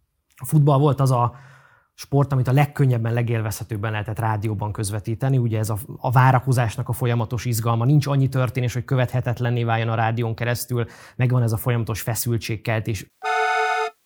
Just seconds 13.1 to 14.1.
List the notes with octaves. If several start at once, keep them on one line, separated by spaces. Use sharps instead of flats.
A4 F5 F#5 D#6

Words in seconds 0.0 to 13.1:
A futball volt az a sport, amit a legkönnyebben, legélvezhetőbben lehetett rádióban közvetíteni. Ugye ez a, a várakozásnak a folyamatos izgalma. Nincs annyi történés, hogy követhetetlenné váljon a rádión keresztül, megvan ez a folyamatos feszültségkeltés.